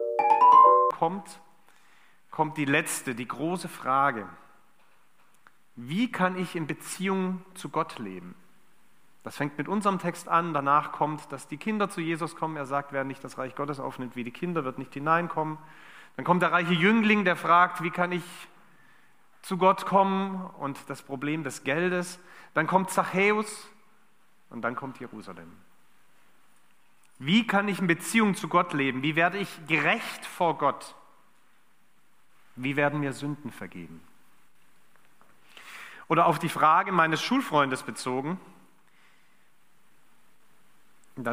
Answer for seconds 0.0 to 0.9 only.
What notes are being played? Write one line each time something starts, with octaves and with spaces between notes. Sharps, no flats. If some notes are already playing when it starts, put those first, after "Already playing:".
Already playing: F#4 A#4 D5
G#5
A5
B5
C6
F#4 B4 D5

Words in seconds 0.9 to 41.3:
kommt, kommt die letzte, die große Frage. Wie kann ich in Beziehung zu Gott leben? Das fängt mit unserem Text an, danach kommt, dass die Kinder zu Jesus kommen. Er sagt, wer nicht das Reich Gottes aufnimmt wie die Kinder, wird nicht hineinkommen. Dann kommt der reiche Jüngling, der fragt, wie kann ich zu Gott kommen und das Problem des Geldes. Dann kommt Zachäus und dann kommt Jerusalem. Wie kann ich in Beziehung zu Gott leben? Wie werde ich gerecht vor Gott? Wie werden mir Sünden vergeben? Oder auf die Frage meines Schulfreundes bezogen, da